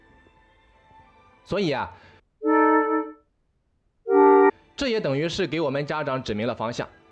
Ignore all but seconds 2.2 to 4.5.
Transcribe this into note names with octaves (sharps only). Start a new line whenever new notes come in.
D#4 A4 D5
D4 G4 A#4 F#5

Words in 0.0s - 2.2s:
所以啊，